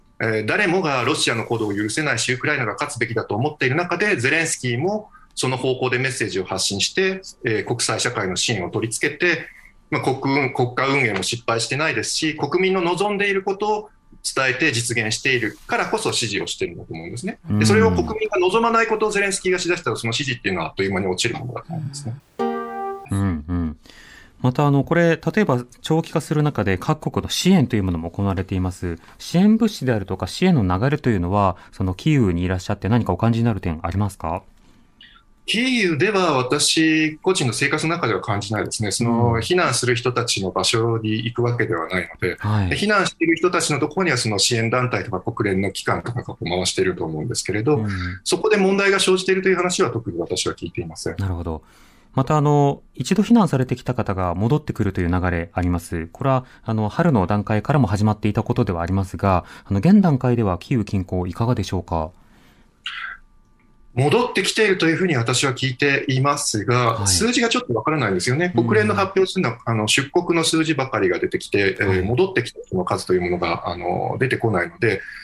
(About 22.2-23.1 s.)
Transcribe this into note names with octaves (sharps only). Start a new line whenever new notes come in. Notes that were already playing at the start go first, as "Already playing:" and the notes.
A#3 G4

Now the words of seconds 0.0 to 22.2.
えー誰もがロシアの行動を許せないし、ウクライナが勝つべきだと思っている中で、ゼレンスキーもその方向でメッセージを発信して、えー国際社会の支援を取り付けて、まあ、国運国家運営も失敗してないですし、国民の望んでいることを伝えて実現しているからこそ支持をしているんだと思うんですね。でそれを国民が望まないことをゼレンスキーがしだしたら、その支持っていうのはあっという間に落ちるものだと思うんですね。